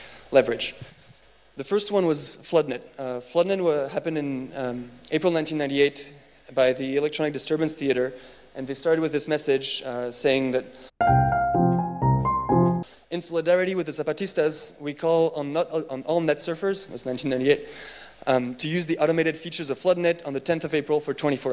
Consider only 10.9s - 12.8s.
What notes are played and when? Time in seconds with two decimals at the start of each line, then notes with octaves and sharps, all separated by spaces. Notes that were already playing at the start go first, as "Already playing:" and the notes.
11.01 F5
11.07 C2 G5
11.32 F5
11.55 C3 F3 G5
11.78 G#5
12.02 C2 A#5
12.25 C6
12.49 C3 F3 G#5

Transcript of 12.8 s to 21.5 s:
in solidarity with the Zapatistas, we call on, not, on all net surfers, it was 1998, um, to use the automated features of Floodnet on the 10th of April for 24